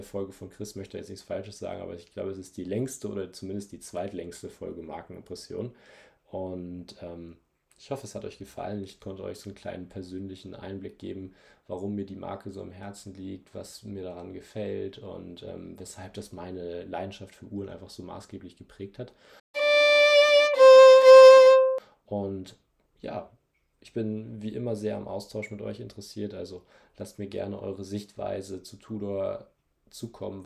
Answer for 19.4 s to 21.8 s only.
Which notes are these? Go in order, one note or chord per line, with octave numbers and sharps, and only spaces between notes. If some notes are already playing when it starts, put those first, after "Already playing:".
D5
C5
C5